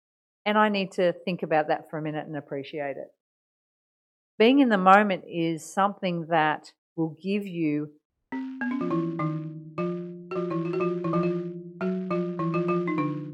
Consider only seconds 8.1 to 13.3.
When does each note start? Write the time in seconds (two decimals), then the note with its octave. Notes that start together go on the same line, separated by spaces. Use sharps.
8.32 C4
8.61 B3
8.71 C#4
8.81 F3 F4
8.90 E3 E4
9.19 D#3 D#4
9.78 F3 F4
10.31 F#4
10.36 F3 F4
10.50 E3 E4
10.65 F4
10.73 F#4
10.80 F3 F4
11.04 E3 E4
11.13 F3 F4
11.23 F3 F4
11.81 F#3 F#4
12.11 F3 F4
12.39 E3 E4
12.54 F3 F4
12.68 F3 F4
12.88 D#4
12.98 D3 D4